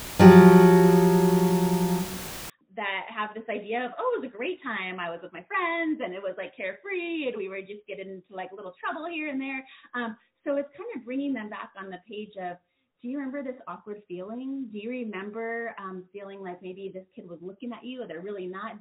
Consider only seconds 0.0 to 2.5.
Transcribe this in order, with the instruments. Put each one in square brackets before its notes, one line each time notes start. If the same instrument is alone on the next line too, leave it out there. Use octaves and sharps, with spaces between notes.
[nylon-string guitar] F3 F#3 G4